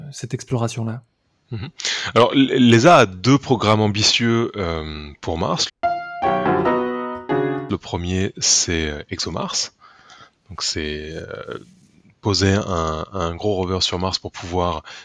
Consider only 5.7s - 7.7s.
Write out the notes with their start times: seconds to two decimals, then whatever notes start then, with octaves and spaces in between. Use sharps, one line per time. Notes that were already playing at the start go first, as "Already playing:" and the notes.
5.83 F5
6.22 B1 G4 C#5 G5
6.46 F#2 D3 F3 G3
6.65 B3 F#4 B4 D#5 A#5 E6
7.29 C#3 D4 F#4 G#4